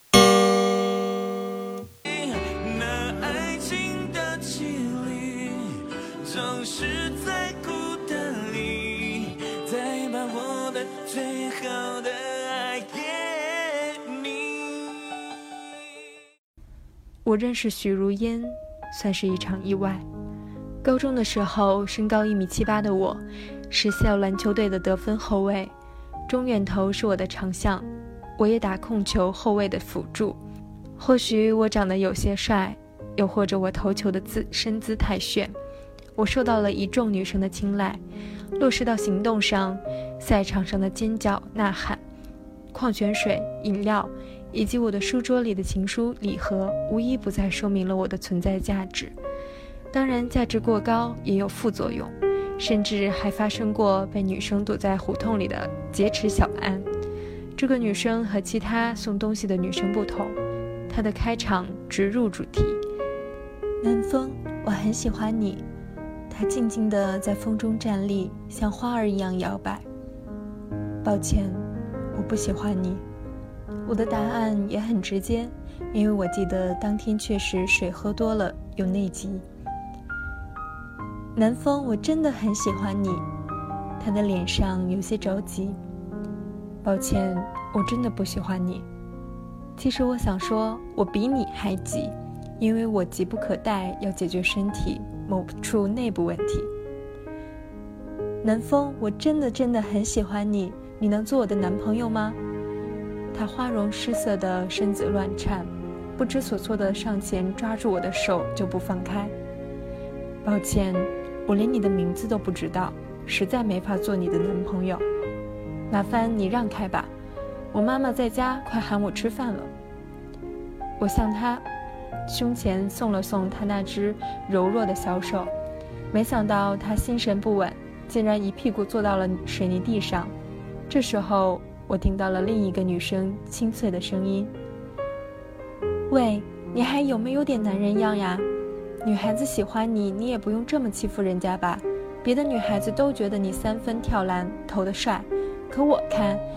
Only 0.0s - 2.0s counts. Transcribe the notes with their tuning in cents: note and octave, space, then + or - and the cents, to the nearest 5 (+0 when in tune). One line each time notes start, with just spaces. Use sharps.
G3 +0 A#3 +35 C#6 -40